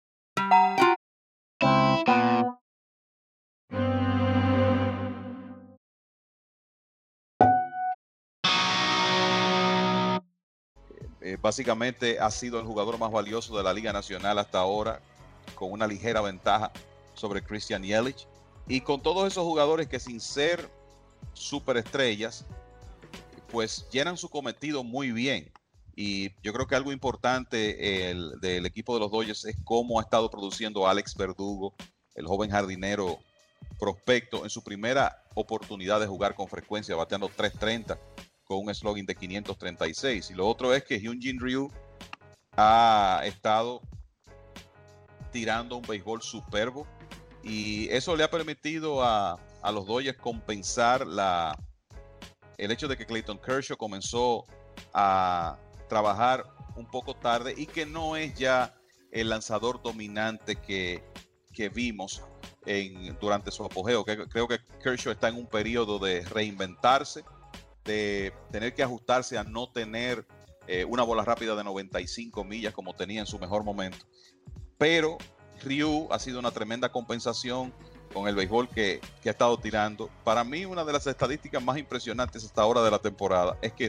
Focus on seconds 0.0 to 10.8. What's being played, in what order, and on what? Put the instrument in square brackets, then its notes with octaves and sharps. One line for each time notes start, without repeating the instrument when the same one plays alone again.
[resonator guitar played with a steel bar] G3
[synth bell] F#5 A#5
[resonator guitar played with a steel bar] F4 F#4 G5
[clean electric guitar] C#2 C4 [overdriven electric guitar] E4
[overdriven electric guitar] A#2 [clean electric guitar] B3
[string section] G2 B3 C4
[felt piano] F#5
[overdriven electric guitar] F#3 D#4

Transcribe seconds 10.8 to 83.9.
eh, básicamente ha sido el jugador más valioso de la Liga Nacional hasta ahora, con una ligera ventaja sobre Christian Yelich, y con todos esos jugadores que sin ser superestrellas, pues llenan su cometido muy bien. Y yo creo que algo importante el, del equipo de los Dodgers es cómo ha estado produciendo Alex Verdugo, el joven jardinero prospecto, en su primera oportunidad de jugar con frecuencia, bateando 330 con un slogan de 536. Y lo otro es que Hyunjin Ryu ha estado tirando un béisbol superbo y eso le ha permitido a, a los Dodgers compensar la, el hecho de que Clayton Kershaw comenzó a trabajar un poco tarde y que no es ya el lanzador dominante que que vimos en, durante su apogeo. Creo que Kershaw está en un periodo de reinventarse, de tener que ajustarse a no tener eh, una bola rápida de 95 millas como tenía en su mejor momento. Pero Ryu ha sido una tremenda compensación con el béisbol que, que, ha estado tirando. Para mí, una de las estadísticas más impresionantes hasta ahora de la temporada es que